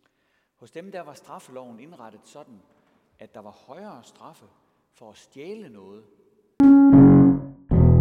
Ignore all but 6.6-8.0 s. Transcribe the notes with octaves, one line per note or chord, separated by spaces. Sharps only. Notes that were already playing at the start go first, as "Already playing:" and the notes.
Already playing: C#4
F#1 F#2 C#3
E1 E2 B2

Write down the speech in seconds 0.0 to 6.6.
Hos dem der var straffeloven indrettet sådan, at der var højere straffe for at stjæle noget,